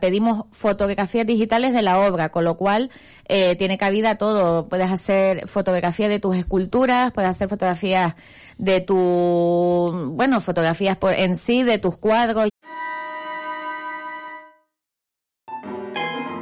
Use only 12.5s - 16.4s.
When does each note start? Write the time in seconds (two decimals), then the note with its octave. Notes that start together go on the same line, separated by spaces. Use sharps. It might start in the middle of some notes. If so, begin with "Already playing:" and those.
12.67 D#4 B5
15.48 A5
15.63 G#2 B2 G3
15.96 E3 A#3 G#5 C6
16.14 D#3 C4 A#4
16.26 F2 A2